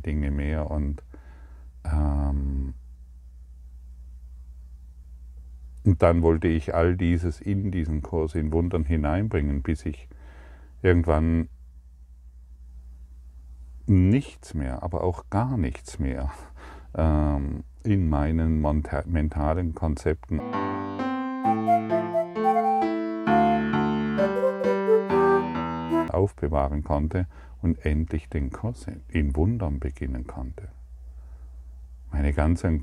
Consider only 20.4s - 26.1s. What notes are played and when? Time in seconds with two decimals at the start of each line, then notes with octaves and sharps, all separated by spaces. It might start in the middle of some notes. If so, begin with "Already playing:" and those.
Already playing: A2 B3
20.53 G2
20.99 C4
21.44 A2 G5
21.67 F5
21.90 F3 E5
22.13 E5
22.35 A3
22.44 G5
22.55 F5
22.63 G5
22.82 E4
23.27 D2 F5
23.73 D2
24.18 G3 D5
24.35 B4
24.42 C5
24.60 C5
24.64 G3 B4
24.87 A4
25.09 E2 G4
25.55 E2
25.90 E4